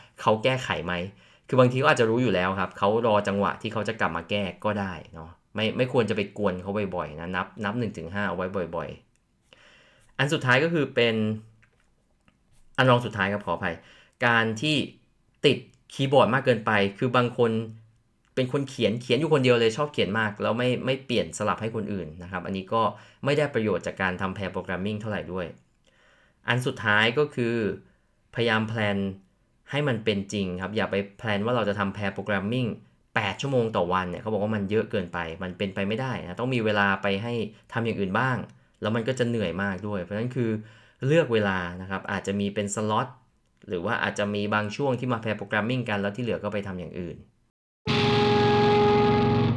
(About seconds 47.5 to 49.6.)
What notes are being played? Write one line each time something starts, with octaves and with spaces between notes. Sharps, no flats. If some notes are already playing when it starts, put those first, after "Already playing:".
A#2 C#3 G#4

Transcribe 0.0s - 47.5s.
เขาแก้ไขไหม คือบางทีก็อาจจะรู้อยู่แล้วครับ เขารอจังหวะที่เขาจะกลับมาแก้ก็ได้เนาะไม่ไม่ควรจะไปกวนเขาบ่อยๆนะนับนับ1นถึงหเอาไว้บ่อยๆ อันสุดท้ายก็คือเป็น อันรองสุดท้ายครับขออภัยการที่ติดคีย์บอร์ดมากเกินไป คือบางคนเป็นคนเขียนเขียนอยู่คนเดียวเลยชอบเขียนมากแล้วไม่ไม่เปลี่ยนสลับให้คนอื่นนะครับ อันนี้ก็ ไม่ได้ประโยชน์จากการทำ pair programming เท่าไหร่ด้วย อันสุดท้ายก็คือ พยายาม plan ให้มันเป็นจริงครับ อย่าไป plan ว่าเราจะทำ pair programming 8ชั่วโมงต่อวันเนี่ยเขาบอกว่ามันเยอะเกินไป มันเป็นไปไม่ได้นะต้องมีเวลาไปให้ ทำอย่างอื่นบ้างแล้วมันก็จะเหนื่อยมากด้วย เพราะฉะนั้นคือเลือกเวลานะครับอาจจะมีเป็นสล็อต หรือว่าอาจจะมีบางช่วงที่มา pair programming กันแล้วที่เหลือก็ไปทำอย่างอื่น